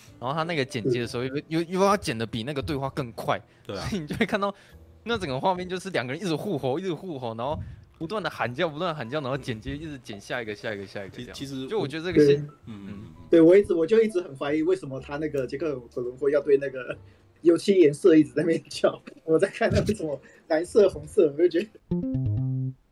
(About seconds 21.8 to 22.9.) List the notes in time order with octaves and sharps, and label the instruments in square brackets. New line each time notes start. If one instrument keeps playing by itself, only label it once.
[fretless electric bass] F3
C4
C3
G#2
C3